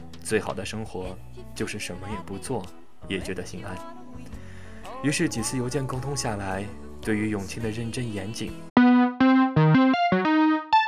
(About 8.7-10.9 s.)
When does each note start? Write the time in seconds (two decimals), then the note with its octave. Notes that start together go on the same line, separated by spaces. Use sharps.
8.77 B3
9.20 C4
9.56 D#3
9.74 C4
9.94 F5
10.12 F#3
10.25 D#4
10.73 A5